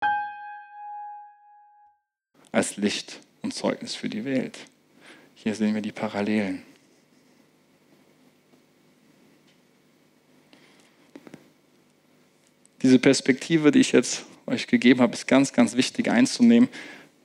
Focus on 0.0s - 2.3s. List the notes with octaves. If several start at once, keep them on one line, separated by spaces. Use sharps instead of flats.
G#5 G6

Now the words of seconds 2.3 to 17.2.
als Licht und Zeugnis für die Welt. Hier sehen wir die Parallelen. Diese Perspektive, die ich jetzt euch gegeben habe, ist ganz, ganz wichtig einzunehmen,